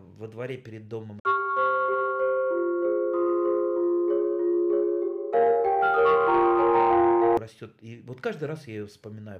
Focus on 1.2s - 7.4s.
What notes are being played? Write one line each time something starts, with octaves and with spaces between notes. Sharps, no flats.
G4 C#6 F6
C5 C#6 F6
G4
C5
F4
G#4 C5
F4 C6 D#6
G#4 C5
F4
G#4 C#5
F4
G#4 C#5
G4
A#4 C#5 F5 G#5
G4 G5
F6
A#4 C#5 D#6
C#6
C6
F4 G5 A#5
C6 D#6
A#4 C#5 G#5 C6
G5 A#5
G5
F4 F5 G#5
A#4 F5 G#5